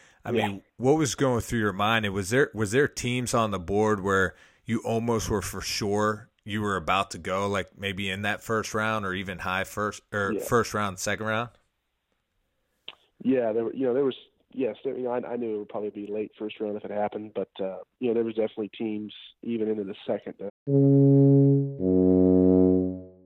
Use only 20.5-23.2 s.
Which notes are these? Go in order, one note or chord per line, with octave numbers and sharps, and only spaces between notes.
C#3
F#2